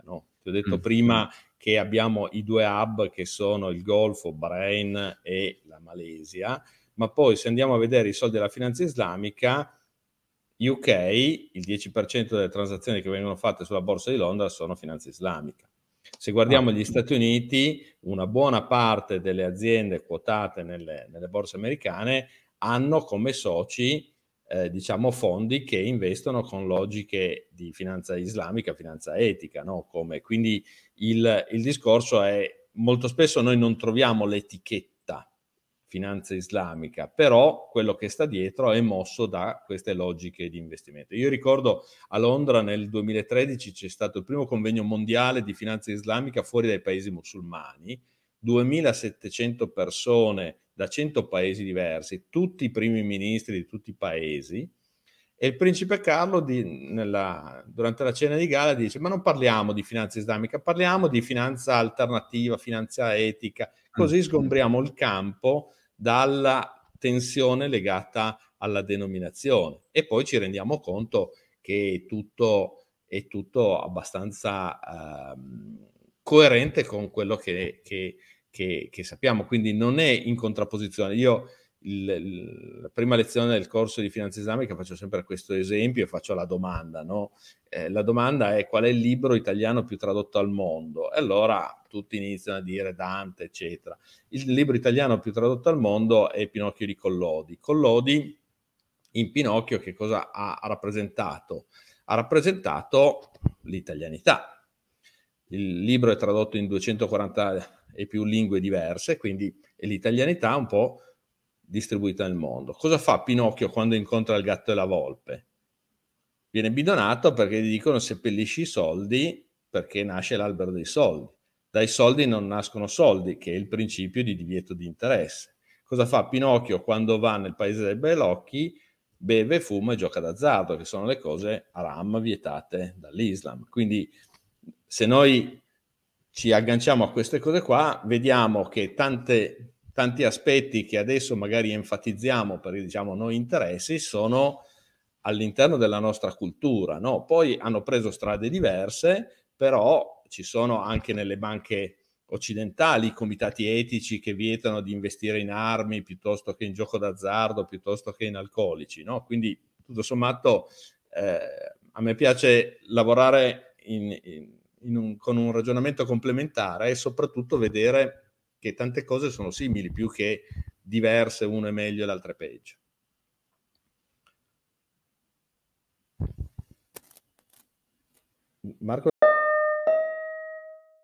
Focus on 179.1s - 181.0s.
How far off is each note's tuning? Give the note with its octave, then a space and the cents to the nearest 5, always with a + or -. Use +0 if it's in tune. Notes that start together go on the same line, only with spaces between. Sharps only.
D#5 -35
D#5 +30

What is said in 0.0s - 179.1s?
No? Ti ho detto mm. prima che abbiamo i due hub che sono il Golfo, Bahrain e la Malesia, ma poi se andiamo a vedere i soldi della finanza islamica, UK, il 10% delle transazioni che vengono fatte sulla borsa di Londra sono finanza islamica. Se guardiamo gli Stati Uniti, una buona parte delle aziende quotate nelle, nelle borse americane hanno come soci eh, diciamo fondi che investono con logiche di finanza islamica, finanza etica, no? Come, quindi il, il discorso è molto spesso noi non troviamo l'etichetta finanza islamica, però quello che sta dietro è mosso da queste logiche di investimento. Io ricordo a Londra nel 2013 c'è stato il primo convegno mondiale di finanza islamica fuori dai paesi musulmani, 2700 persone da 100 paesi diversi, tutti i primi ministri di tutti i paesi, e il principe Carlo di, nella, durante la cena di gala dice: Ma non parliamo di finanza islamica, parliamo di finanza alternativa, finanza etica, così mm. sgombriamo il campo dalla tensione legata alla denominazione e poi ci rendiamo conto che è tutto, è tutto abbastanza uh, coerente con quello che, che, che, che, sappiamo, quindi non è in contrapposizione. Io il, il, la prima lezione del corso di finanza islamica faccio sempre questo esempio e faccio la domanda, no? eh, la domanda è qual è il libro italiano più tradotto al mondo? E allora tutti iniziano a dire Dante, eccetera. Il libro italiano più tradotto al mondo è Pinocchio di Collodi. Collodi in Pinocchio che cosa ha rappresentato? Ha rappresentato l'italianità. Il libro è tradotto in 240 e più lingue diverse, quindi è l'italianità un po' distribuita nel mondo. Cosa fa Pinocchio quando incontra il gatto e la volpe? Viene bidonato perché gli dicono seppellisci i soldi perché nasce l'albero dei soldi. Dai soldi non nascono soldi, che è il principio di divieto di interesse. Cosa fa Pinocchio quando va nel paese dei Belocchi? Beve, fuma e gioca d'azzardo, che sono le cose haram vietate dall'Islam. Quindi se noi ci agganciamo a queste cose qua, vediamo che tante, tanti aspetti che adesso magari enfatizziamo per diciamo, noi interessi sono all'interno della nostra cultura. No? Poi hanno preso strade diverse, però ci sono anche nelle banche occidentali comitati etici che vietano di investire in armi piuttosto che in gioco d'azzardo, piuttosto che in alcolici. No? Quindi, tutto sommato, eh, a me piace lavorare in, in, un, con un ragionamento complementare e soprattutto vedere che tante cose sono simili più che diverse, una è meglio e l'altra è peggio. Marco,